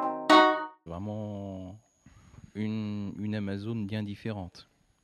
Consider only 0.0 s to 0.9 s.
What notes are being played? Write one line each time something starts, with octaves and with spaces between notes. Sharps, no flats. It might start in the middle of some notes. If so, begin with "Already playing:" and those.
Already playing: D#3 F#3 C4
D#4 F#4